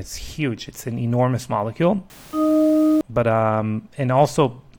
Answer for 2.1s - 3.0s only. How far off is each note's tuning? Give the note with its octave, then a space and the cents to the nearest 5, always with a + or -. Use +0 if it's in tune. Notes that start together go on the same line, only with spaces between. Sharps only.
D#4 -15 D#5 +0 D#6 +0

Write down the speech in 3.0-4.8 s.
But um, and also